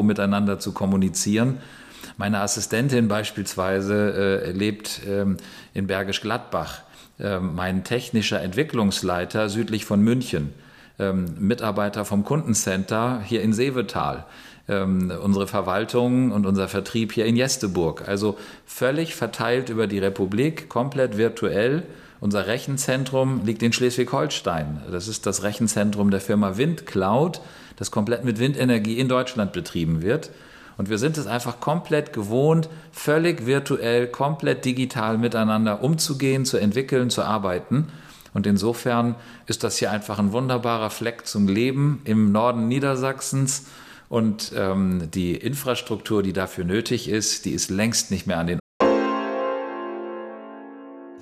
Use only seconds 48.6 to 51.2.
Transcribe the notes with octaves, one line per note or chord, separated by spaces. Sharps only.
A3 C#4 F4 G4 A#4 C5